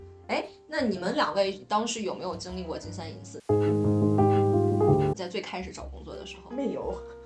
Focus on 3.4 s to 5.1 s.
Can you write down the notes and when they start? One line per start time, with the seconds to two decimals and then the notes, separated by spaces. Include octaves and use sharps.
3.49 G#2 G#4
3.66 D#3 G#3
3.84 G#2
4.02 D#3 G#3
4.18 G#2 G4
4.36 G3
4.53 G#2 F4
4.71 G3
4.80 G#4
4.88 D2 G4